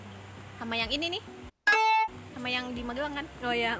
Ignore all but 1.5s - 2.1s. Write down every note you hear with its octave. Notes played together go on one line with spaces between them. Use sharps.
G#4
A4